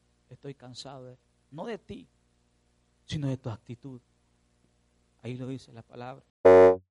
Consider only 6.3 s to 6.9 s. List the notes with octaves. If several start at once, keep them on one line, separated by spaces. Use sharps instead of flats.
F#2